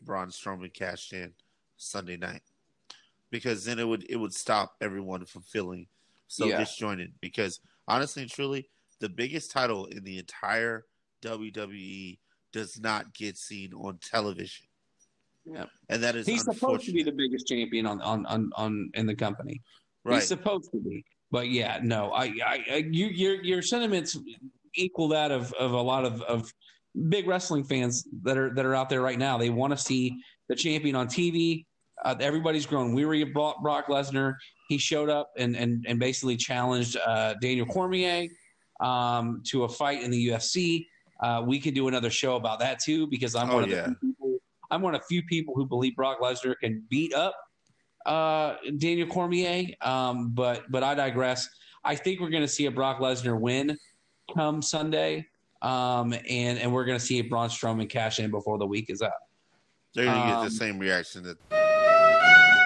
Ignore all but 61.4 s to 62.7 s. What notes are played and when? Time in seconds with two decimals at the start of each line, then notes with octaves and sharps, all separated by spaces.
61.52 D#5
61.87 E5
62.23 F#5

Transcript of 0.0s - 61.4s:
Braun Strowman cashed in Sunday night, because then it would, it would stop everyone from feeling so Yeah. disjointed. Because honestly and truly, the biggest title in the entire WWE does not get seen on television, Yep. and that is He's supposed to be the biggest champion on on on, on in the company. right. He's supposed to be. But yeah, no, I, I, I you, your your sentiments equal that of, of a lot of, of big wrestling fans that are that are out there right now. They want to see the champion on TV. Uh, everybody's grown weary of Brock, Brock Lesnar. He showed up and and, and basically challenged uh, Daniel Cormier um, to a fight in the UFC. Uh, we could do another show about that too because I'm Oh, one of yeah. the I'm one of few people who believe Brock Lesnar can beat up uh, Daniel Cormier. Um, but but I digress. I think we're going to see a Brock Lesnar win come Sunday, um, and and we're going to see a Braun Strowman cash in before the week is up. They're gonna get um, the same reaction that